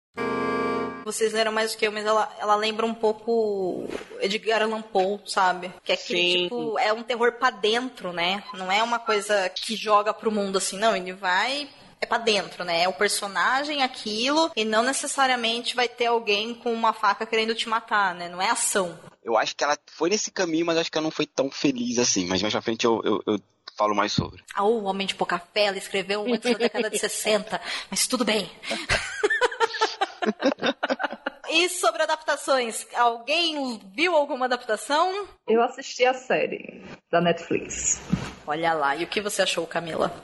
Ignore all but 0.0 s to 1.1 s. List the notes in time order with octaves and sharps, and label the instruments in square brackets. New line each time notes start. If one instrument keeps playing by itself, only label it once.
[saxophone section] F2 C3 G#3 A#3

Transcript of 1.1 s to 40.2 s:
vocês leram mais do que eu, mas ela, ela lembra um pouco Edgar Allan Poe, sabe? Que é aquele Sim. tipo, é um terror para dentro, né? Não é uma coisa que joga pro mundo assim, não, ele vai é para dentro, né? É o personagem aquilo e não necessariamente vai ter alguém com uma faca querendo te matar, né? Não é ação. Eu acho que ela foi nesse caminho, mas acho que ela não foi tão feliz assim. Mas mais pra frente eu, eu, eu falo mais sobre. Ah, o Homem de Pouca Fé, ela escreveu antes da década de 60, mas tudo bem. E sobre adaptações, alguém viu alguma adaptação? Eu assisti a série da Netflix. Olha lá, e o que você achou, Camila?